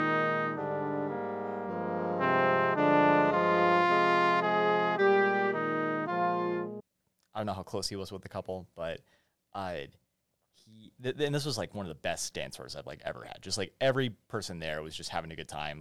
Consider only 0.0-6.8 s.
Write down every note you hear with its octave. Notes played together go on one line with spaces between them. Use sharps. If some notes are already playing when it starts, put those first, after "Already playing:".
Already playing: A#2 D#3 G#3 D#4
G#2 D3 G3 D4
A#3
G2 F3 G#3
C3 C4
G2 D3 F3 G#3 D4
F3 F4
C3 F3 G#3
G#3 G#4
A#2 G3 G#3 G4
D#3 D#4
A#2 F3 G#3 F4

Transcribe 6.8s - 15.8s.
I don't know how close he was with the couple, but I, he, th- and this was like one of the best dance tours I've like ever had. Just like every person there was just having a good time.